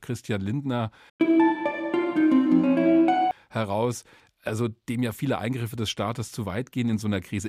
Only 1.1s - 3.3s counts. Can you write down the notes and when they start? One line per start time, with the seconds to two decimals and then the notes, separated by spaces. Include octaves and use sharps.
1.21 E4
1.40 A5
1.66 D5
1.94 F4
2.16 D#4
2.31 C4
2.51 F2
2.63 C#4
2.77 E4
3.08 F#5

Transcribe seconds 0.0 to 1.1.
Christian Lindner